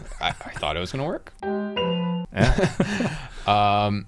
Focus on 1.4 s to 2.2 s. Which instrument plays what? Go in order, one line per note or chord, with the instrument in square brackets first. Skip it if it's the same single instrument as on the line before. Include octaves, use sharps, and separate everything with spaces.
[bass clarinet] G#3 [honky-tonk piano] G4
[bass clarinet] F3 [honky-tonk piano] B4 F7